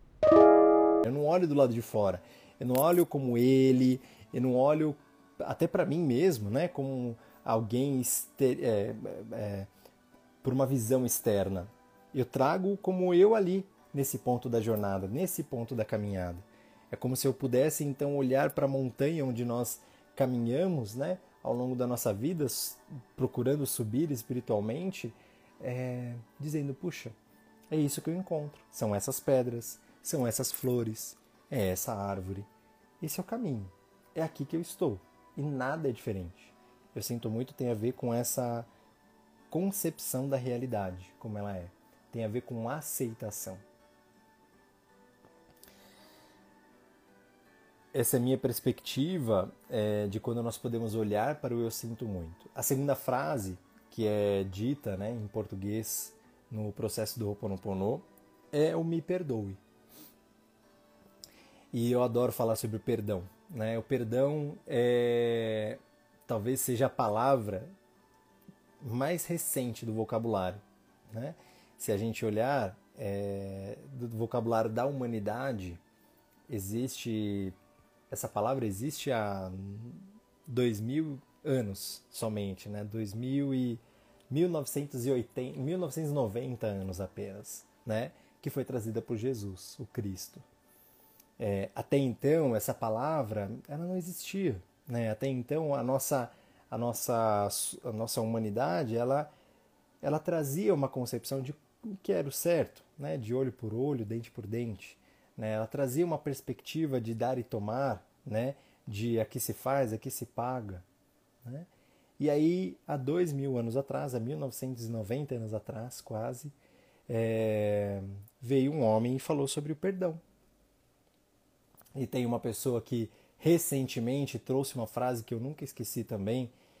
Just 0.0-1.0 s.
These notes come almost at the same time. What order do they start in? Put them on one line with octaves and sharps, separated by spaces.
D#5 D5 E4 G#4 F5